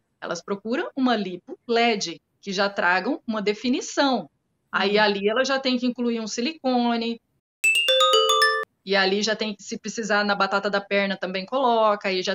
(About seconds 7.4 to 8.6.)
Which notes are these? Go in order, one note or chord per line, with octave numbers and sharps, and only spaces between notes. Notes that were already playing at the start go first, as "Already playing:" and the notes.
E7
F7
C5
D#6
A4
D6
A6